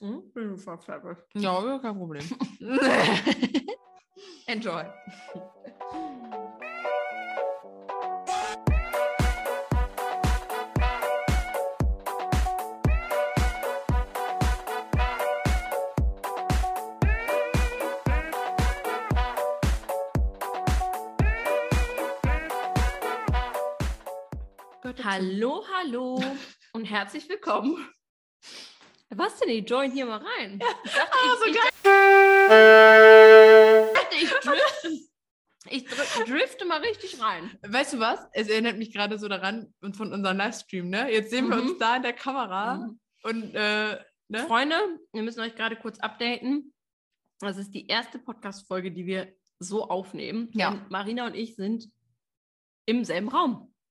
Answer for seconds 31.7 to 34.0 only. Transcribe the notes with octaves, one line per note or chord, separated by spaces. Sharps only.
G4
A3 A4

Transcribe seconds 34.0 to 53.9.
dachte, ich drifte. Ich dr- drifte mal richtig rein. Weißt du was? Es erinnert mich gerade so daran und von unserem Livestream, ne? Jetzt sehen wir Mhm. uns da in der Kamera Mhm. und äh, ne? Freunde, wir müssen euch gerade kurz updaten. Das ist die erste Podcast-Folge, die wir so aufnehmen. Ja. Marina und ich sind im selben Raum.